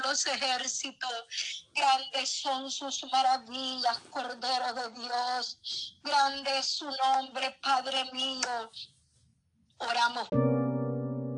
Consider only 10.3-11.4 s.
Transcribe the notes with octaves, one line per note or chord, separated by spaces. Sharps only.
C3 A#3 B3 C#4 A#4 D5